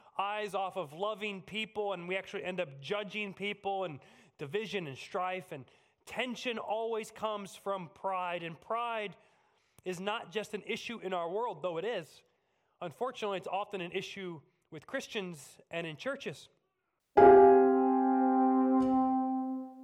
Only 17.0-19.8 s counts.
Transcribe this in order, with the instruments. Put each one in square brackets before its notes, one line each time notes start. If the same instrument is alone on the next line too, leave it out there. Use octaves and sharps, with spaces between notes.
[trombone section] C4 [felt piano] G4 F5 G#5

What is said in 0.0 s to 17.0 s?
eyes off of loving people, and we actually end up judging people and division and strife and tension always comes from pride. And pride is not just an issue in our world, though it is. Unfortunately, it's often an issue with Christians and in churches.